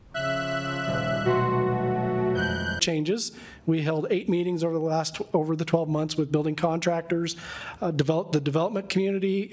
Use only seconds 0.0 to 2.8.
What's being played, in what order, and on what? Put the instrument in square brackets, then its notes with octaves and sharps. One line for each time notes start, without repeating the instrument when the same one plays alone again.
[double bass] C#3 F3 [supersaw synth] E5 F#6
[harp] D#1 G3
[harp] B2 C6 [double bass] F#3 A3 [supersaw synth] F#4
[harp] F2 G#3 [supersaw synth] F#6 G6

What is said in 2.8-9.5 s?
changes. We held eight meetings over the last, over the 12 months with building contractors, uh, develop, the development community,